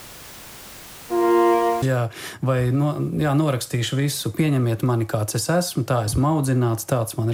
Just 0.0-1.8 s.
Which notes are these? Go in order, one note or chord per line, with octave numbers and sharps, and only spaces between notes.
A#3 F4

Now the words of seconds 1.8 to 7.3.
Jā, vai no, jā, norakstīšu visu, pieņemiet mani, kāds es esmu, tā esmu audzināts, tāds man